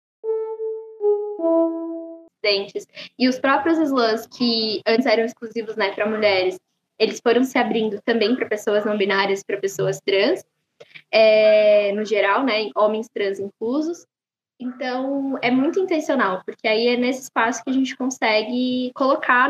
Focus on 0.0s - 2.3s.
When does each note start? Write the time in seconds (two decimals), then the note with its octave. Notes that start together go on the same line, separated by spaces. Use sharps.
0.24 A4
1.01 G#4
1.40 E4